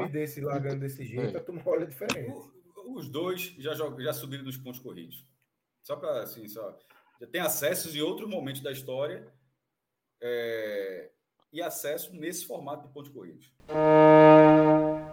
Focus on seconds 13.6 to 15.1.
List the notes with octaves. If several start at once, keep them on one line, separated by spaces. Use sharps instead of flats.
D#3